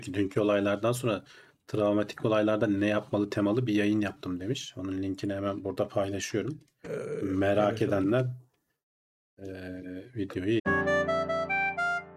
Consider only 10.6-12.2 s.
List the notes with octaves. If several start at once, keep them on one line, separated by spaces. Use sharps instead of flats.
F2 D3 G3 D4 G4 C#5
D5
E5
E5
G5
F5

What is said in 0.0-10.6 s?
ki dünkü olaylardan sonra travmatik olaylarda ne yapmalı temalı bir yayın yaptım demiş. Onun linkini hemen burada paylaşıyorum. Ee, Merak paylaşalım. edenler eee, videoyu